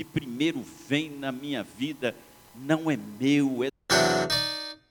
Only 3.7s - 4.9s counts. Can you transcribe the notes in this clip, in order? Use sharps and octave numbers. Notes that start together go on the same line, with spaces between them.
E2 C3 F#3 D4 F#5 G5
D#4 D5